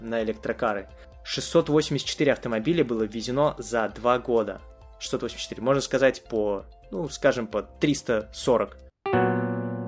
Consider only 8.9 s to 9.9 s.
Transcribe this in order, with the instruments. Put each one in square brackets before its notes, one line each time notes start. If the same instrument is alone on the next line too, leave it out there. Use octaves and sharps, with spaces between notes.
[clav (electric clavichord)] G4
A#2 F#3 B3 F#4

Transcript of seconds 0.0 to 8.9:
на электрокары, 684 автомобиля было ввезено за 2 года. 684, можно сказать, по, ну, скажем, по 340